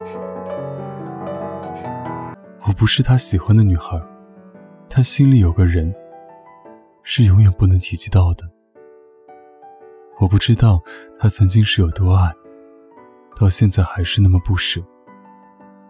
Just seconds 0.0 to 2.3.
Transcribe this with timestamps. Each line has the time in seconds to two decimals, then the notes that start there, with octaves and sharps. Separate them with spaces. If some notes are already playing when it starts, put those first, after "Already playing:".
Already playing: F#2 A4
0.13 F#2 B4
0.22 C#5
0.36 F#2
0.46 C#5
0.50 D5
0.57 C#3
0.78 G3
1.00 E3
1.06 F#5
1.20 F#2
1.27 D5
1.35 E5
1.41 F#2
1.63 E2 F#5
1.84 B2 A5
2.05 E2 B5